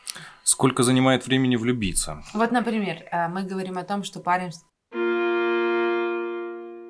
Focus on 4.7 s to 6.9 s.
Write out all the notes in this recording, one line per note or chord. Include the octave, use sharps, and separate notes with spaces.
A#3 F4